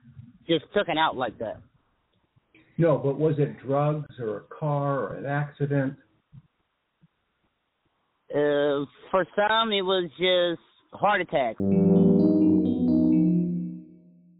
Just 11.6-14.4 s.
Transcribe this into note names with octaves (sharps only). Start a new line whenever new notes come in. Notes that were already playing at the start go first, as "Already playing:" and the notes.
Already playing: G2
F3
A#3
D#4
F#2 F#3
B3
F2
D#4
F3